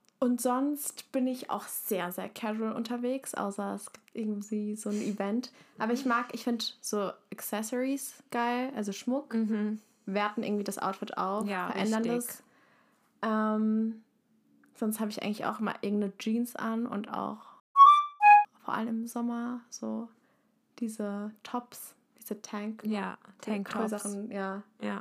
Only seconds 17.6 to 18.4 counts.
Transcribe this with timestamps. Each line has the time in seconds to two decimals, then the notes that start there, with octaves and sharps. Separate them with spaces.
17.76 C#6
17.85 D6
18.21 G#5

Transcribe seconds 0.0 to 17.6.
Und sonst bin ich auch sehr, sehr casual unterwegs, außer es gibt irgendwie so ein Event. Aber ich mag, ich finde so Accessories geil, also Schmuck, mhm. werten irgendwie das Outfit auf, ja, verändern das. Ähm, sonst habe ich eigentlich auch immer irgendeine Jeans an und auch